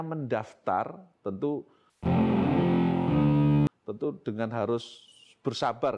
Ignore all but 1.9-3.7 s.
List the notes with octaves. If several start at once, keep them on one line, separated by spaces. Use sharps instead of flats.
F1 F2 C3
A3
G3
D3
F3
D2 D3